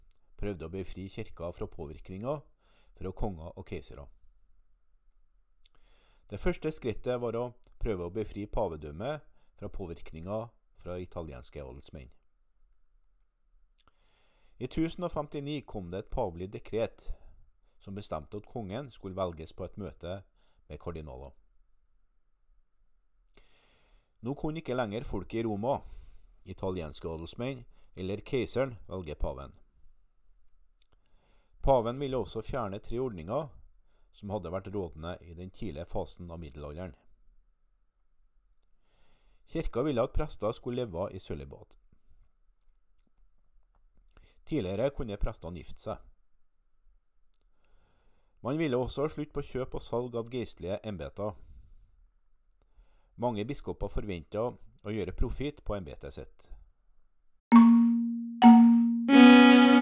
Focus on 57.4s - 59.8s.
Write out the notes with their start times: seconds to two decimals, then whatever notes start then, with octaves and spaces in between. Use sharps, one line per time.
57.52 A#3 C#6
58.42 A#3 F#5
59.10 B3 C#4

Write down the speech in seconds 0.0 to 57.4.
prøvde å befri kirka fra påvirkninger fra konger og keisere. Det første skrittet var å prøve å befri pavedømmet fra påvirkninga fra italienske odelsmenn. I 1059 kom det et pavelig dekret som bestemte at kongen skulle velges på et møte med kardinaler. Nå kunne ikke lenger folket i Roma, italienske adelsmenn eller keiseren velge paven. Paven ville også fjerne tre ordninger som hadde vært rådende i den tidlige fasen av middelalderen. Kirka ville at prester skulle leve i sølibat. Tidligere kunne prestene gifte seg. Man ville også slutte slutt på kjøp og salg av geistlige embeter. Mange biskoper forventa å gjøre profitt på embetet sitt.